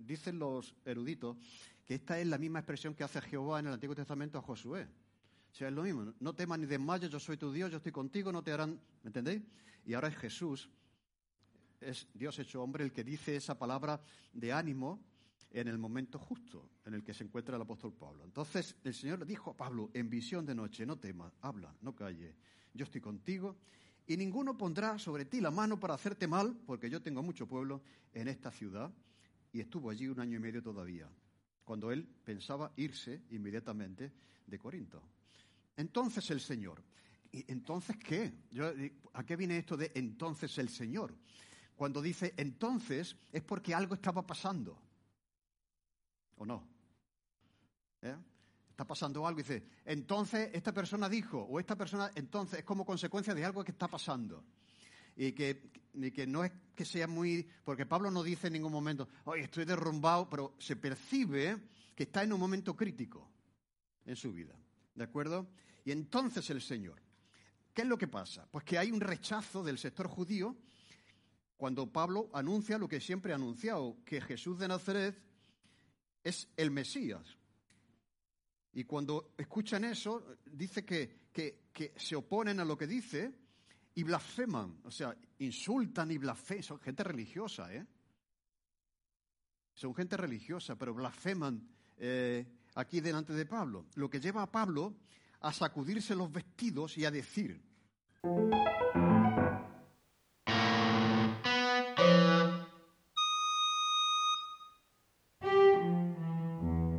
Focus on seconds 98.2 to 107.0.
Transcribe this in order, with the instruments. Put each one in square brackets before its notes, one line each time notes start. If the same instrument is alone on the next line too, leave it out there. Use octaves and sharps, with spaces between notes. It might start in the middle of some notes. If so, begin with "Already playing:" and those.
[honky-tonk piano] F3
A3
G#5
E5
B4
F2
A2
F#5
G1
[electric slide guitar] A2 A#3
B3
[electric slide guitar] E3 [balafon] F3 C5 C#5
[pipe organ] D#6
[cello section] G4
F3
E3
E2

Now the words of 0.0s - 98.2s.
Dicen los eruditos que esta es la misma expresión que hace Jehová en el Antiguo Testamento a Josué. O sea, es lo mismo. No temas ni desmayes, yo soy tu Dios, yo estoy contigo, no te harán. ¿Me entendéis? Y ahora es Jesús, es Dios hecho hombre, el que dice esa palabra de ánimo en el momento justo en el que se encuentra el apóstol Pablo. Entonces el Señor le dijo a Pablo en visión de noche, no temas, habla, no calles, yo estoy contigo y ninguno pondrá sobre ti la mano para hacerte mal, porque yo tengo mucho pueblo en esta ciudad y estuvo allí un año y medio todavía, cuando él pensaba irse inmediatamente de Corinto. Entonces el Señor, ¿y entonces qué? ¿A qué viene esto de entonces el Señor? Cuando dice entonces es porque algo estaba pasando. ¿O no? ¿Eh? Está pasando algo y dice, entonces esta persona dijo, o esta persona, entonces es como consecuencia de algo que está pasando. Y que, que no es que sea muy. Porque Pablo no dice en ningún momento, oye, estoy derrumbado, pero se percibe que está en un momento crítico en su vida. ¿De acuerdo? Y entonces el Señor. ¿Qué es lo que pasa? Pues que hay un rechazo del sector judío cuando Pablo anuncia lo que siempre ha anunciado, que Jesús de Nazaret es el Mesías. Y cuando escuchan eso, dice que, que, se oponen a lo que dice y blasfeman, o sea, insultan y blasfeman. Son gente religiosa, ¿eh? Son gente religiosa, pero blasfeman eh, aquí delante de Pablo. Lo que lleva a Pablo a sacudirse los vestidos y a decir,